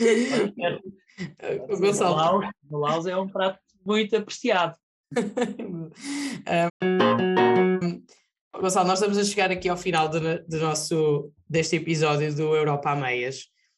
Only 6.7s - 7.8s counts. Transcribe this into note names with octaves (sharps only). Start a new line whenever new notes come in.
F#3
A#2 G#4 C5
F#3
A#2 F#4 A#4
F#3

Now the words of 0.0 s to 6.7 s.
Gonçalo. Laos, no Laos é um prato muito apreciado. um,